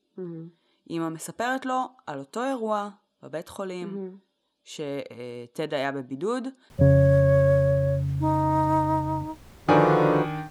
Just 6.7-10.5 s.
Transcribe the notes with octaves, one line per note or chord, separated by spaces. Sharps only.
F2 C#3 C#5
D#4
D3 D#3 F3 D4 D#4 F#4 B4 G#5